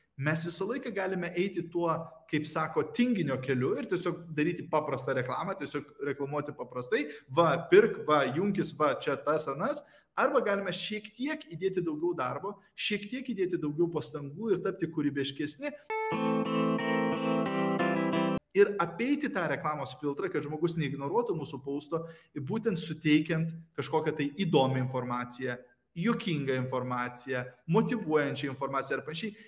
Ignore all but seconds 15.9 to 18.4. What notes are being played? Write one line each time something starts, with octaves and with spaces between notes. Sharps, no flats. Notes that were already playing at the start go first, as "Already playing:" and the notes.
Already playing: A4
E3 A3 C4
E3 A3 C4
E3 A3 C4 A#4
E3 A3 C4
E3 G3 C4 G4
E3 G3 C4 F4
E4
E3 G3 C4 E4